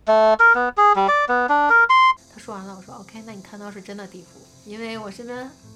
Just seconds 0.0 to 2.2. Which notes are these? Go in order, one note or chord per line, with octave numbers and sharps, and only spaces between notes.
A3
A#4
B3
G#4
G3
D5
B3
D4
A#4
C6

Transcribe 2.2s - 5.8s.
他说完了，我说 OK，那你看到是真的地府，因为我身边